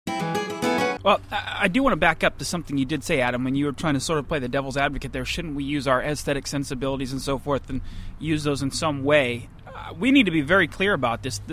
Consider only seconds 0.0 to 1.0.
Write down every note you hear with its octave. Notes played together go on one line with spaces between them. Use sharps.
C4 E4
E3 G#3
G#4 D5
E4
B3 E4 A4 G#5
C#4 B4 F#5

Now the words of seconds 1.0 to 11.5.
Well, I do want to back up to something you did say, Adam, when you were trying to sort of play the devil's advocate there. Shouldn't we use our aesthetic sensibilities and so forth and use those in some way? Uh, we need to be very clear about this.